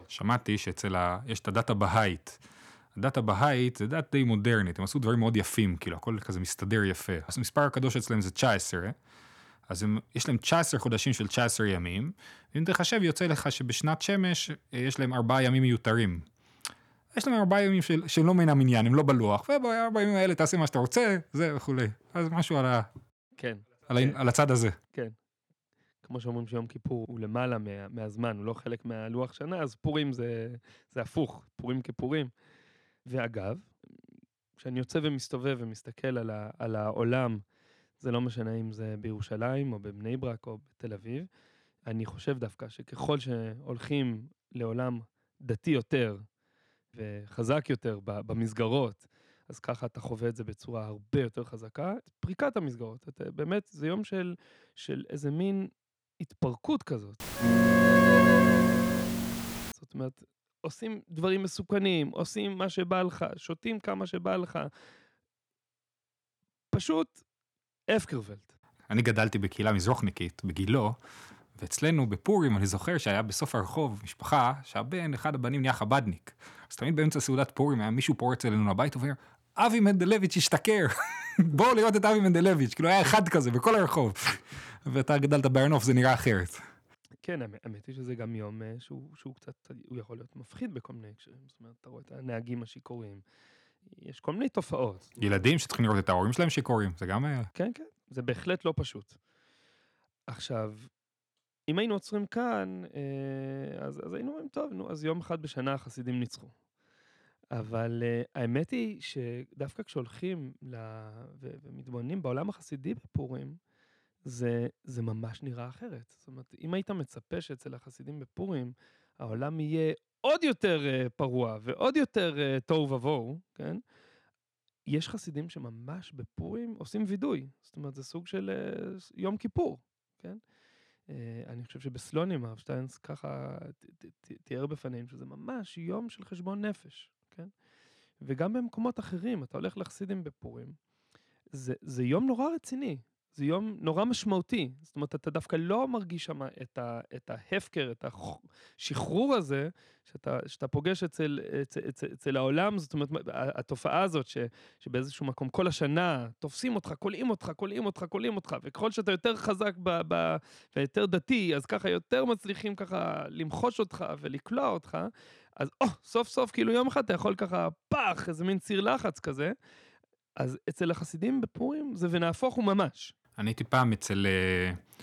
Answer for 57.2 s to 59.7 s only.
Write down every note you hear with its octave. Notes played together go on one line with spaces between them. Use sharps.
F#2 A#2 C5 C#5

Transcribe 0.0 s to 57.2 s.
שמעתי שאצל ה... יש את הדת הבהאית. הדת הבהאית זה דת די מודרנית, הם עשו דברים מאוד יפים, כאילו הכל כזה מסתדר יפה. אז המספר הקדוש אצלם זה 19, אז הם, יש להם 19 חודשים של 19 ימים, ואם תחשב יוצא לך שבשנת שמש אה, יש להם ארבעה ימים מיותרים. יש להם ארבעה ימים של, של לא מן המניין, הם לא בלוח, ובארבעה ימים האלה תעשה מה שאתה רוצה, זה וכולי. אז משהו על, ה... כן. על, כן. על הצד הזה. כן. כמו שאומרים שיום כיפור הוא למעלה מה, מהזמן, הוא לא חלק מהלוח שנה, אז פורים זה, זה הפוך, פורים כפורים. ואגב, כשאני יוצא ומסתובב ומסתכל על, ה, על העולם, זה לא משנה אם זה בירושלים או בבני ברק או בתל אביב, אני חושב דווקא שככל שהולכים לעולם דתי יותר וחזק יותר במסגרות, אז ככה אתה חווה את זה בצורה הרבה יותר חזקה. פריקת המסגרות, אתה, באמת, זה יום של, של איזה מין התפרקות כזאת.